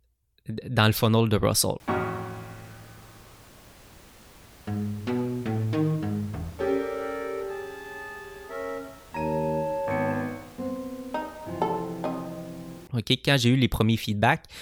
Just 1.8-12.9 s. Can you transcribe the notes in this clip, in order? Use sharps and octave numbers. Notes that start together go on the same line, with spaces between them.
A1 F2 F#4 A#5 C#6 F6
G#2
B2
A2
D#3
G#2
E1
C#4 G4 A4 A#4 D5
G#4 A5
C#4 A#4 E5
D#2 C#5 A5 A#5 D#7
G#1 B3 C#7
B3 C4
D#4
C3 E3 F3
A4
C4 D#5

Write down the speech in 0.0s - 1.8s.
dans le funnel de Russell.